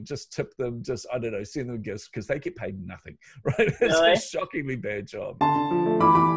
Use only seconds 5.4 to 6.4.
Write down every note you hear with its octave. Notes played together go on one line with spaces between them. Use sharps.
D3 A5 C6
D3
F3
A3
E3 B5 D6
E3 B5 D6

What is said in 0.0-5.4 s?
Just tip them. Just I don't know, send them gifts because they get paid nothing. Right? It's a shockingly bad job.